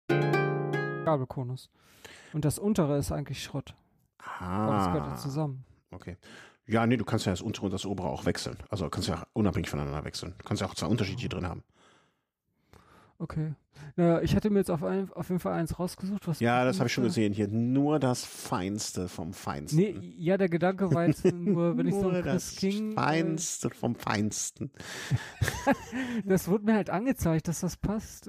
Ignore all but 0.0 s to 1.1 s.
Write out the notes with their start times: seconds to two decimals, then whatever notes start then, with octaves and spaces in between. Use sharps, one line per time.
0.09 D3 F3 G#3 G5
0.22 G#5
0.33 G4 G5
0.73 G#4 G#5